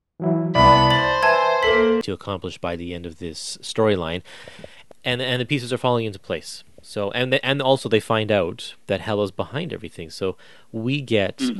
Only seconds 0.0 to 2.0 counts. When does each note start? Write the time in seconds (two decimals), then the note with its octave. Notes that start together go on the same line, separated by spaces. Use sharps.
0.20 E3 F#3 E4
0.55 C2 B3 D5 A5 B5
0.91 C5 A6 F#7
1.23 B4 E5 G#5 A5 G#6
1.63 A#3 A4 B6 F#7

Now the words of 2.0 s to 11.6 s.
to accomplish by the end of this storyline. And and the pieces are falling into place. So and the, and also they find out that Hela's behind everything. So we get mm.